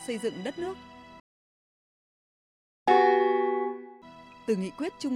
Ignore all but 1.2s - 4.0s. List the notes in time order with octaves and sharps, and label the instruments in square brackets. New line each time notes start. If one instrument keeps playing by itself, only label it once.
[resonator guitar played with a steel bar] B3 F#4 [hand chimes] G4 G#5